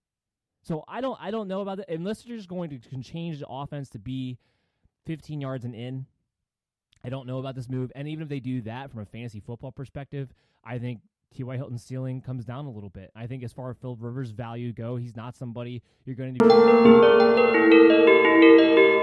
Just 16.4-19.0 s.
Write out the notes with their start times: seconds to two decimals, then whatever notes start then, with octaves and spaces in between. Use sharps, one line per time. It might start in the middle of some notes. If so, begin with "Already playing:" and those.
Already playing: A3 A#3
16.50 G5
16.68 B4
16.85 A#3 G#4
17.03 D5
17.20 G5
17.37 B4
17.54 E4
17.72 A#4
17.90 D#5
18.07 G4
18.25 E4
18.42 A#4
18.58 D#5
18.77 G4